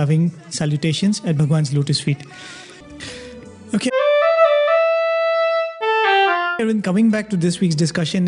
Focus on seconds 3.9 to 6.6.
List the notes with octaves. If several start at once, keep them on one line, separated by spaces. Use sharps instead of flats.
C5
D5
E5
E5
D5
E5
A4
G4
F4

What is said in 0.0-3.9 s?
loving salutations at Bhagwan's lotus feet. Okay,